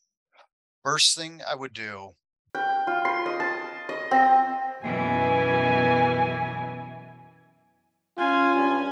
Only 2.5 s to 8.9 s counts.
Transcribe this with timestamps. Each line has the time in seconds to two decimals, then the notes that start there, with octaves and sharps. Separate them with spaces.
2.55 G5
2.87 F4
3.05 C6
3.26 D#5
3.40 A5
3.89 D#5
4.11 C4
4.86 F#2 B2 E3 G#5
8.18 C#4 F4 G#5
8.55 G2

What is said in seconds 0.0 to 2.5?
First thing I would do